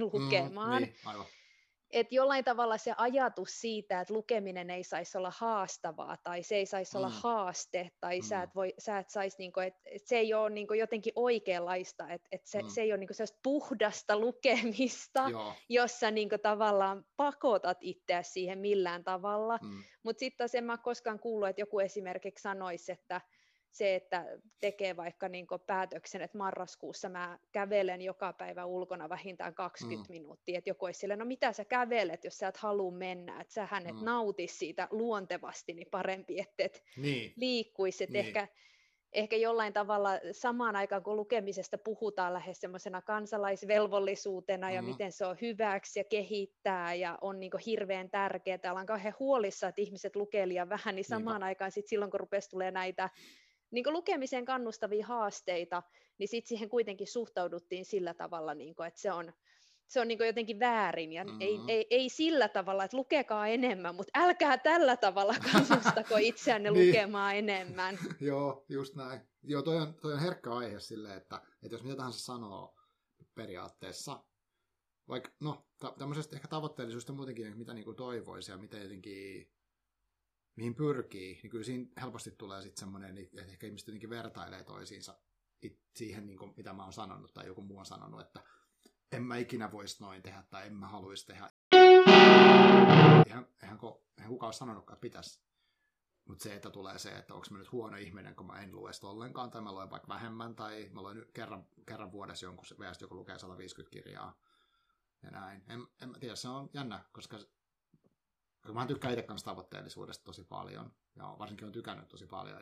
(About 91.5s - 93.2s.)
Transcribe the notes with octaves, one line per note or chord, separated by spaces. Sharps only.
F#4
G3 A#3 F#4 G4 D#5
B2 D#3 F3